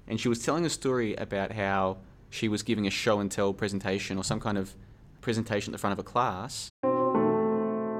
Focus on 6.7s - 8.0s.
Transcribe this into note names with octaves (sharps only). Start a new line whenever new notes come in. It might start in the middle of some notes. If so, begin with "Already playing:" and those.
B2 C4
B2
B2 A3